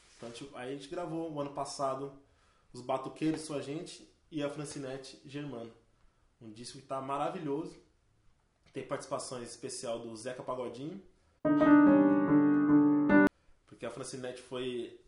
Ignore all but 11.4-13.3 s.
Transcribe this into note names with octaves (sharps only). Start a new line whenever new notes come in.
D3 D#4
D#4
D4
G3 C#4
D3
D3
G3 D4